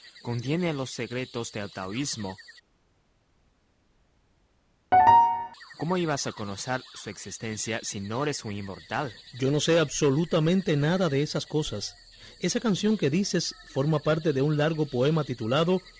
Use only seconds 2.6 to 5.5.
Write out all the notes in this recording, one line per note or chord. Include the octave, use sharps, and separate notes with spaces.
F#5
A5
A#5